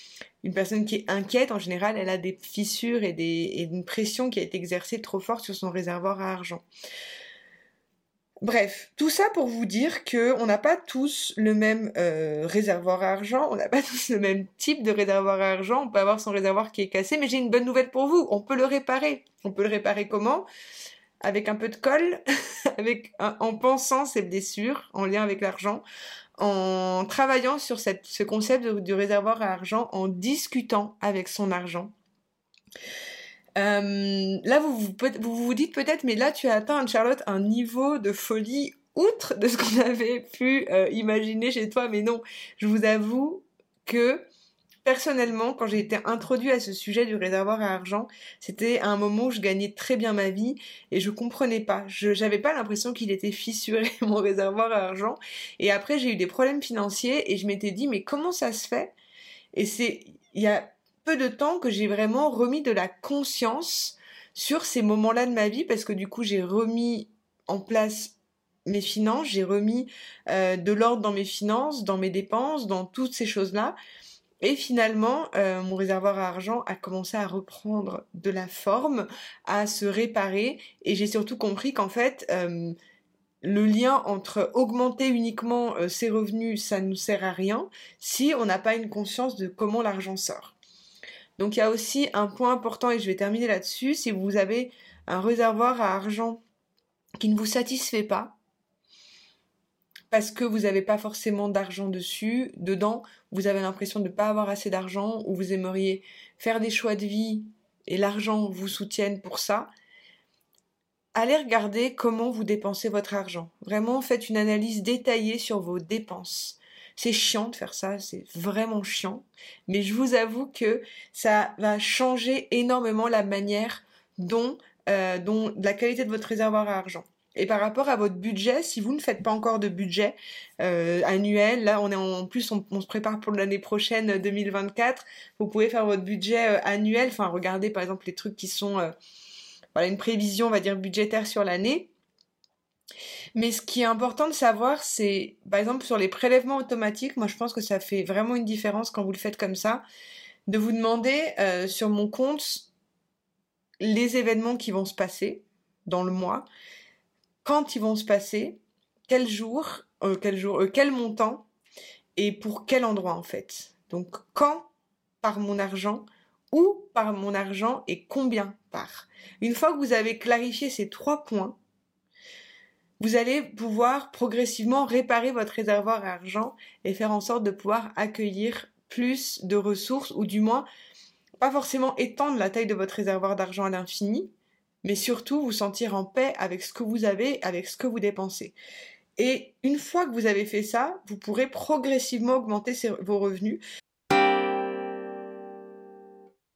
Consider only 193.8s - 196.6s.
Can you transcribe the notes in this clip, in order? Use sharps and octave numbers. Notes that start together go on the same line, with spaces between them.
G3 A#3 C4 D4 G4